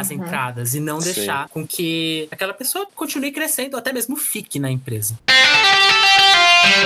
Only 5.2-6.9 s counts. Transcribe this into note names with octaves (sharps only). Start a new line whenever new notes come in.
C4
D4
A4
G4
G4
A4
G4
G4
F4
G3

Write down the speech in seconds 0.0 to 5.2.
as entradas e não sim. deixar com que aquela pessoa continue crescendo, ou até mesmo fique na empresa.